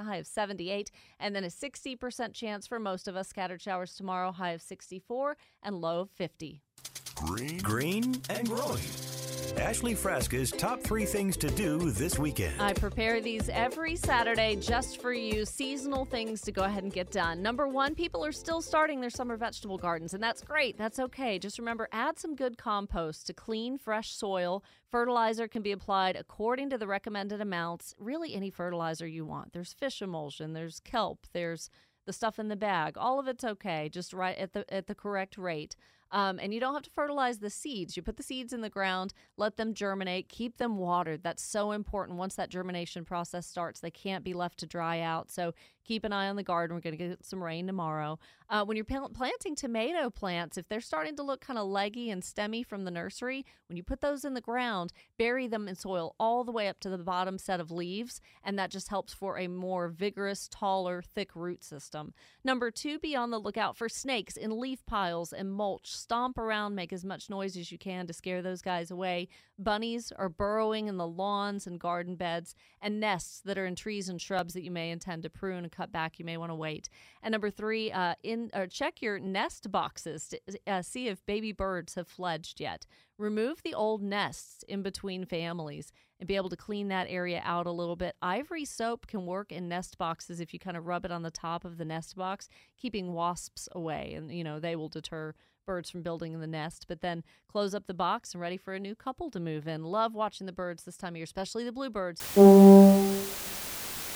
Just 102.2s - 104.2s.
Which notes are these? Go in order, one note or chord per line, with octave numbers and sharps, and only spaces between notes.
G3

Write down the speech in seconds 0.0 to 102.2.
high of 78, and then a 60% chance for most of us. Scattered showers tomorrow, high of 64 and low of 50. Green, green and growing. Ashley Frasca's top three things to do this weekend. I prepare these every Saturday just for you, seasonal things to go ahead and get done. Number one, people are still starting their summer vegetable gardens, and that's great. That's okay. Just remember, add some good compost to clean, fresh soil. Fertilizer can be applied according to the recommended amounts, really any fertilizer you want. There's fish emulsion, there's kelp, there's the stuff in the bag. All of it's okay, just right at the at the correct rate. Um, and you don't have to fertilize the seeds. You put the seeds in the ground, let them germinate, keep them watered. That's so important. Once that germination process starts, they can't be left to dry out. So keep an eye on the garden. We're going to get some rain tomorrow. Uh, when you're planting tomato plants, if they're starting to look kind of leggy and stemmy from the nursery, when you put those in the ground, bury them in soil all the way up to the bottom set of leaves, and that just helps for a more vigorous, taller, thick root system. Number two, be on the lookout for snakes in leaf piles and mulch stomp around, make as much noise as you can to scare those guys away. Bunnies are burrowing in the lawns and garden beds, and nests that are in trees and shrubs that you may intend to prune cut back. You may want to wait. And number three, uh, in or check your nest boxes to uh, see if baby birds have fledged yet. Remove the old nests in between families and be able to clean that area out a little bit. Ivory soap can work in nest boxes if you kind of rub it on the top of the nest box, keeping wasps away. And, you know, they will deter birds from building in the nest. But then close up the box and ready for a new couple to move in. Love watching the birds this time of year, especially the bluebirds.